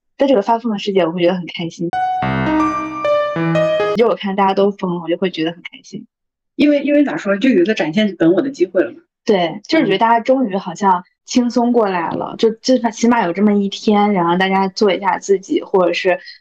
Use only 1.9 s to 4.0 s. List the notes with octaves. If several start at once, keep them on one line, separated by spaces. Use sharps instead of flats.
F#5
C2
D#4
D6
D5
E3
D#5
G#4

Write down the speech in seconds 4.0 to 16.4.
就我看大家都疯了，我就会觉得很开心。因为因为咋说，就有一个展现本我的机会了嘛。对，就是觉得大家终于好像轻松过来了，就最起码有这么一天，然后大家做一下自己，或者是